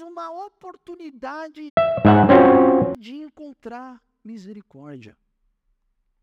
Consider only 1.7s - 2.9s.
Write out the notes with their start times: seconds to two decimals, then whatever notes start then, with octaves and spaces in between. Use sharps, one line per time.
1.77 E5
2.05 G#2 E5 F#5
2.29 C4 C#4 F4 F#4